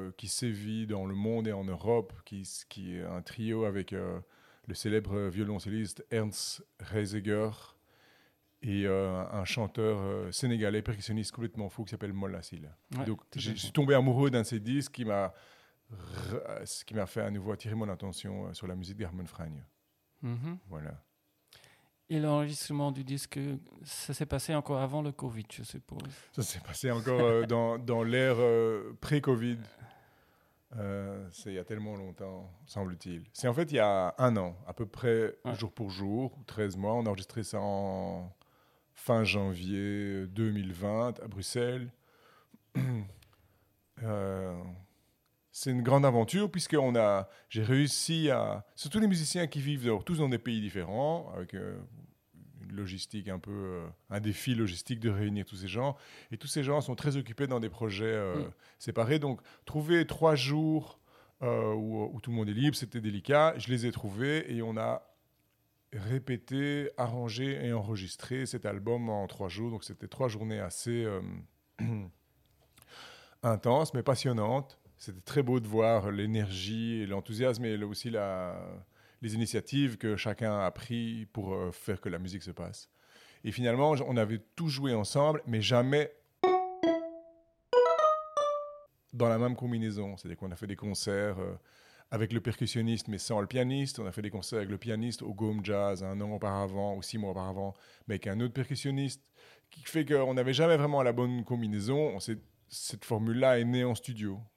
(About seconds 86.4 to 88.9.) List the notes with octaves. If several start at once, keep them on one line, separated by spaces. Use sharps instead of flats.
F#4
E4
B4
E5
D#5
D5